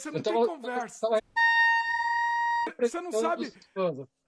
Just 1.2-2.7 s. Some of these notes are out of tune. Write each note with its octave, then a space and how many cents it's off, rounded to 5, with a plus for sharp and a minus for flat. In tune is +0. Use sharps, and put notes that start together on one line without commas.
A#5 -15
A#5 +15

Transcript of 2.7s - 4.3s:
Você não sabe.